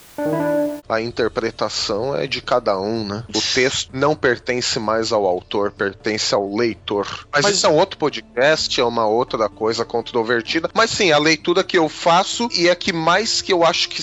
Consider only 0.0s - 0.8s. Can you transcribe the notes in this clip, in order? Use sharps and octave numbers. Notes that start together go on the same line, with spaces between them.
D4
D#3
E4
D4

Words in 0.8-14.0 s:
A interpretação é de cada um, né? O texto não pertence mais ao autor, pertence ao leitor. Mas, Mas- isso é um outro podcast, é uma outra coisa controvertida. Mas sim, a leitura que eu faço e é que mais que eu acho que